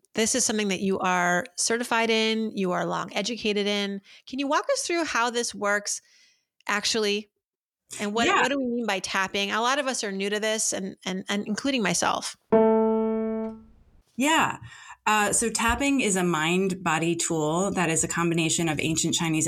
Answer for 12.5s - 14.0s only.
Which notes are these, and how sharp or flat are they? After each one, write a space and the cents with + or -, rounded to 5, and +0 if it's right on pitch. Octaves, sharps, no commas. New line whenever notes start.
A3 +10